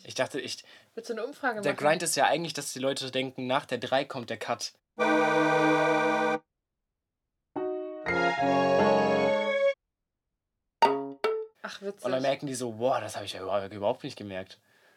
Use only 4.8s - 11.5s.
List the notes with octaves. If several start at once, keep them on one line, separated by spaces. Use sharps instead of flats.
D#3 A3 D#4 B4 G5 D6
D#4 F#4
C#3 F3 A#4 F5 G#5 A#5 A#6 C7
F#2 C#3 C#4 C#5 F5 G#5 C#6
G#3 D#4 A4
C#3 A#5
A4